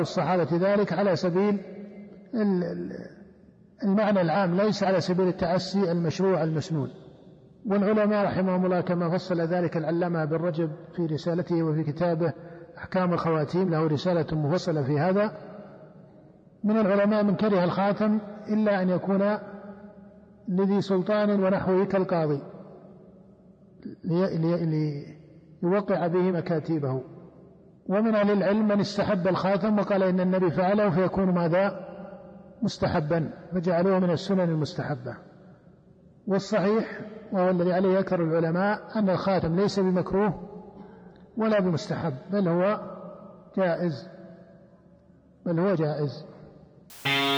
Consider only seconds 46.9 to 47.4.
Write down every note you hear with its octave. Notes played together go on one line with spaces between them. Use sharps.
C#3